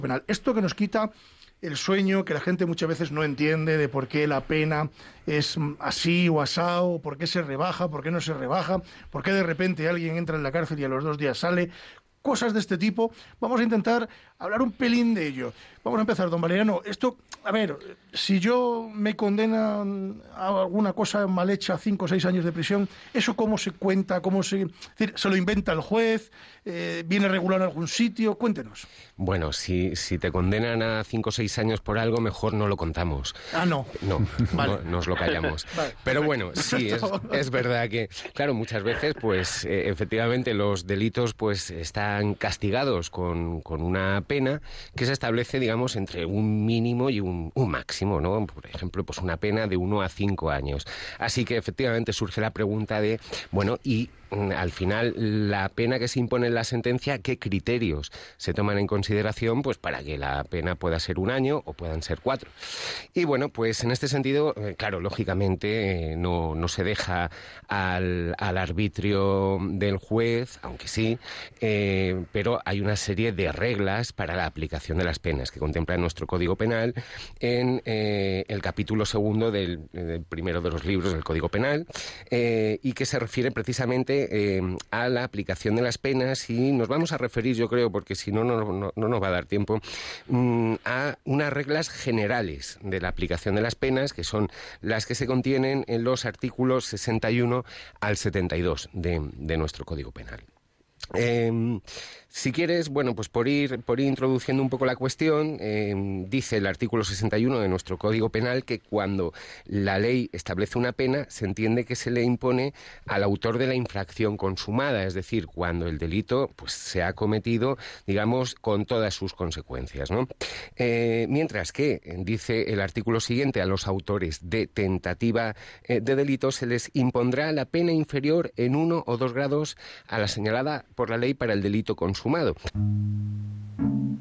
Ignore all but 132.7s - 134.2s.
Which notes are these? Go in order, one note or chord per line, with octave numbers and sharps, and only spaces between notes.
G#2
C3 G#3 A3 C#4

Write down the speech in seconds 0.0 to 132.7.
penal. Esto que nos quita el sueño, que la gente muchas veces no entiende de por qué la pena es así o asado, por qué se rebaja, por qué no se rebaja, por qué de repente alguien entra en la cárcel y a los dos días sale. Cosas de este tipo. Vamos a intentar hablar un pelín de ello. Vamos a empezar, don Valeriano. Esto, a ver, si yo me condenan a alguna cosa mal hecha, cinco o seis años de prisión, ¿eso cómo se cuenta? ¿Cómo se, es decir, se lo inventa el juez? Eh, ¿Viene regulado en algún sitio? Cuéntenos. Bueno, si, si te condenan a cinco o seis años por algo, mejor no lo contamos. Ah, no. No, Vale. no nos lo callamos. Vale, Pero perfecto. bueno, sí, es, es verdad que, claro, muchas veces, pues eh, efectivamente los delitos pues están castigados con, con una pena que se establece, digamos, entre un mínimo y un, un máximo, ¿no? Por ejemplo, pues una pena de uno a cinco años. Así que efectivamente surge la pregunta de, bueno, y al final la pena que se impone en la sentencia, ¿qué criterios se toman en consideración pues para que la pena pueda ser un año o puedan ser cuatro? Y bueno, pues en este sentido, eh, claro, lógicamente eh, no, no se deja al, al arbitrio del juez, aunque sí, eh, pero hay una serie de reglas para la aplicación de las penas que contempla nuestro Código Penal en el capítulo segundo del, primero de los libros del Código Penal y que se refiere precisamente eh, a la aplicación de las penas y nos vamos a referir, yo creo, porque si no, no, no, no nos va a dar tiempo, mm, a unas reglas generales de la aplicación de las penas que son las que se contienen en los artículos 61 al 72 de, de nuestro Código Penal. Eh, si quieres, bueno, pues por ir, por ir introduciendo un poco la cuestión, eh, dice el artículo 61 de nuestro Código Penal que cuando la ley establece una pena, se entiende que se le impone al autor de la infracción consumada, es decir, cuando el delito pues, se ha cometido, digamos, con todas sus consecuencias. Eh, mientras que, dice el artículo siguiente, a los autores de tentativa eh, de delito se les impondrá la pena inferior en uno o dos grados a la señalada por la ley para el delito consumado.